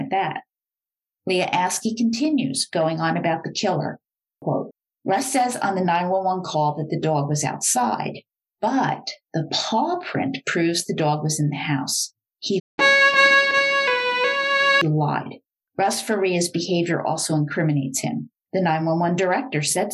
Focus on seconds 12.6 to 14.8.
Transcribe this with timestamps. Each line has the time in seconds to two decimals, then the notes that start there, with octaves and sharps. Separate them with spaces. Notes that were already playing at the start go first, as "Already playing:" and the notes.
12.80 C#5
13.16 C#5
13.53 C#5
13.88 B4
14.24 C#5